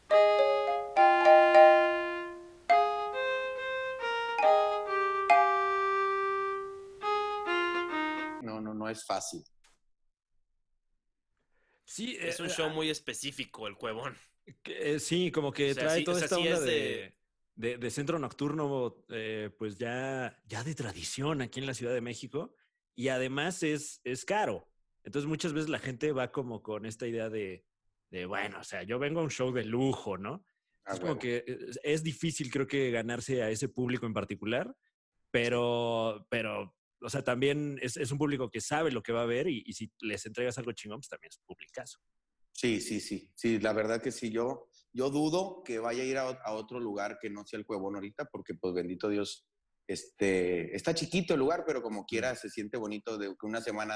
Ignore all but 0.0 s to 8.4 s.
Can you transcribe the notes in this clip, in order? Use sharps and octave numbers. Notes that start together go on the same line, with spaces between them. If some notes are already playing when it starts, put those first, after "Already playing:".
G#4 D#5
C#5
F5
F4 D#5 G5
G#5
D#5 G5
D#5 G5
G#4 F5
C5
C5
A#4
G#5
G#4 D#5 G5
G4
G4 F5 G#5
G#4
F4
D#4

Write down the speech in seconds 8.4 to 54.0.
No, no, no es fácil. Sí, Es un eh, show muy específico, el cuevón. que, eh, sí, como que O sea, trae sí, toda o sea, esta sí onda es de, de- de- de centro nocturno, eh, pues ya, ya de tradición aquí en la Ciudad de México. Y además es, es caro. Entonces muchas veces la gente va como con esta idea de, de, bueno, o sea, yo vengo a un show de lujo, ¿no? Ah, es como huevo. que es, es difícil, creo que, ganarse a ese público en particular, pero, pero o sea, también es, es un público que sabe lo que va a ver y, y si les entregas algo chingón, pues también es publicazo. Sí, sí, sí. Sí, la verdad que sí. Yo, yo dudo que vaya a ir a, a otro lugar que no sea el Cuevón ahorita, porque pues bendito Dios, este, está chiquito el lugar, pero como quiera se siente bonito de que una semana